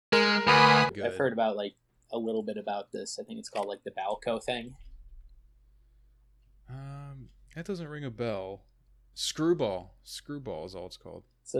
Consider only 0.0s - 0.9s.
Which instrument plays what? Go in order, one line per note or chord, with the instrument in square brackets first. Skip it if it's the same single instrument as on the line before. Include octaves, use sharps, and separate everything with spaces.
[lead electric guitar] G#3 [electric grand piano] A#4
[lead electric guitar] D2 [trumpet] B4 [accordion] G#5 B5 D#6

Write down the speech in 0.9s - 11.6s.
good. I've heard about like a little bit about this. I think it's called like the Balco thing. Um, that doesn't ring a bell. Screwball. Screwball is all it's called. So